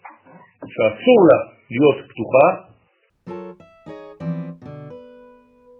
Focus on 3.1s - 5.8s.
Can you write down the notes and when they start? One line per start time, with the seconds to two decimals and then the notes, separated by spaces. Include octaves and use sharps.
3.26 F#3 F4 A4 A#4 C#5 A5
3.60 E5
3.86 D#4 G#4 C#5 D#5
4.20 E3 F3 B3 C4 D5
4.62 B2 D3
4.90 B4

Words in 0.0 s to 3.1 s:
שאסור לה להיות פתוחה